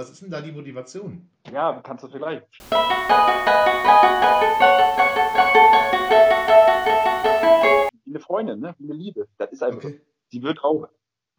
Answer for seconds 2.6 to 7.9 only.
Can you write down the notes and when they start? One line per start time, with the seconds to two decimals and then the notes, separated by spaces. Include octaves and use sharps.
2.72 E5 B5
2.90 F#4
3.09 B4 D#5 G#5
3.28 F#4
3.47 B4 D#5 G#5
3.66 F#4
3.84 B4 D#5 G#5
4.03 F#4
4.22 B4 D#5 G#5
4.41 A4
4.60 C#5 F#5 C#6
4.78 A4
4.98 C#5 F#5 C#6
5.16 A4
5.35 C#5 F#5 C#6
5.55 A4
5.73 C#5 F#5 C#6
5.93 F#4
6.10 A4 E5
6.30 F#4
6.48 A4 E5
6.67 F#4
6.86 A4 E5
7.05 F#4
7.24 A4 E5
7.43 E4
7.61 G#4 C#5 G#5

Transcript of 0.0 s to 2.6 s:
Was ist denn da die Motivation? Ja, kannst du vielleicht.